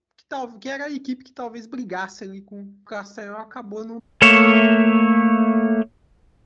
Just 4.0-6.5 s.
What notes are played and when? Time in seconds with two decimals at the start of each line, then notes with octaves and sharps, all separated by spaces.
4.22 A3 A#3 C#5 E5